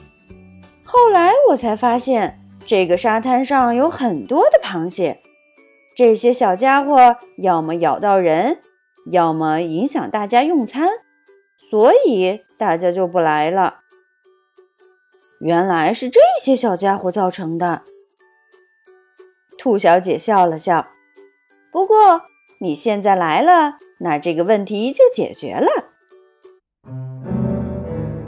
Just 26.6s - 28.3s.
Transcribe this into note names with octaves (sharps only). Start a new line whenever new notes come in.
C3
B1 E2 C3 F#3 G3 A3
A1 A2 D#3 E3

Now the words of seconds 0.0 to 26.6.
后来我才发现，这个沙滩上有很多的螃蟹，这些小家伙要么咬到人，要么影响大家用餐，所以大家就不来了。原来是这些小家伙造成的。兔小姐笑了笑。不过你现在来了，那这个问题就解决了。